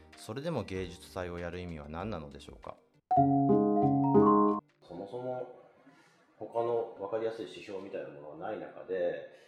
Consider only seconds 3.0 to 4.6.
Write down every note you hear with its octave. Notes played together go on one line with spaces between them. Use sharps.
F#5
C#3 F5
G#3 D#4
F5
C#3 F#5
A#5
G#3 D#4
C#6
C6